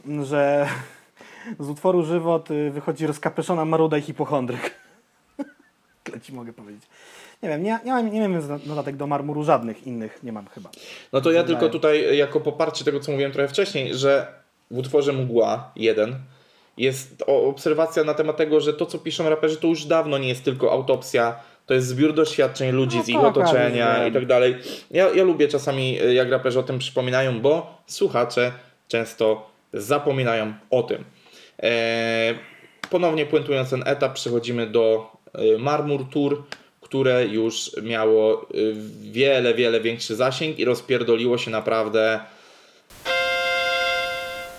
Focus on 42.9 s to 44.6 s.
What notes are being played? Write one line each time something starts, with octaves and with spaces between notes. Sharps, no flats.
C5 F5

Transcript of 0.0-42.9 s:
że z utworu Żywot y, wychodzi rozkapeszona maruda i hipochondryk. Tyle ci mogę powiedzieć. Nie wiem, nie, nie, mam, nie mam notatek do marmuru żadnych innych, nie mam chyba. No to ja tylko tutaj jako poparcie tego, co mówiłem trochę wcześniej, że w utworze Mgła 1 jest obserwacja na temat tego, że to, co piszą raperzy, to już dawno nie jest tylko autopsja, to jest zbiór doświadczeń ludzi no, z ich tak, otoczenia tak, i tak dalej. Ja, ja lubię czasami, jak raperzy o tym przypominają, bo słuchacze często zapominają o tym. Eee, ponownie puentując ten etap, przechodzimy do e, Marmur Tour, które już miało e, wiele, wiele większy zasięg i rozpierdoliło się naprawdę